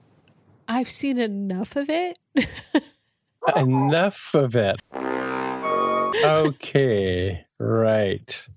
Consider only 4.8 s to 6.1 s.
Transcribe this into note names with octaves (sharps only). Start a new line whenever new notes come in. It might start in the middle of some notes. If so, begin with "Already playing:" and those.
C2
F#1 A#4 D#5 C#6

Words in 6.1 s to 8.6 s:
Okay, right.